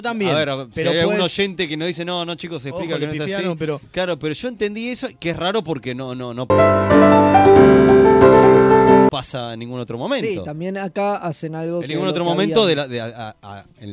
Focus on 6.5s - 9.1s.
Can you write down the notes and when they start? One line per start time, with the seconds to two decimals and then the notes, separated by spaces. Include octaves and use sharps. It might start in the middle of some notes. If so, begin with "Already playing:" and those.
Already playing: G1 G2 G3 A4 C5
6.58 E5
6.90 G1 G2 D3 D5
7.02 E5
7.12 A5
7.34 G5
7.45 G4
7.56 D2 C3 G3
7.89 G4
8.05 A4
8.21 C2 C3 G3 C5
8.33 A4
8.43 G4
8.54 A4
8.70 A4
8.87 C3 G3 A4